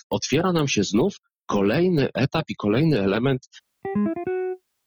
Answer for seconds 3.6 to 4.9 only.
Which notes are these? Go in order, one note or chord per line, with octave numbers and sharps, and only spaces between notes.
G4
G#3
E4
F4
F#4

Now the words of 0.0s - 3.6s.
otwiera nam się znów kolejny etap i kolejny element